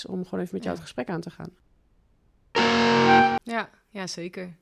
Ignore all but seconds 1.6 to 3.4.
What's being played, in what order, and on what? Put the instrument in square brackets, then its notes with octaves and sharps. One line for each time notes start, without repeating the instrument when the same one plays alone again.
[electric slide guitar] A#3 F#4 A#4
[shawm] G5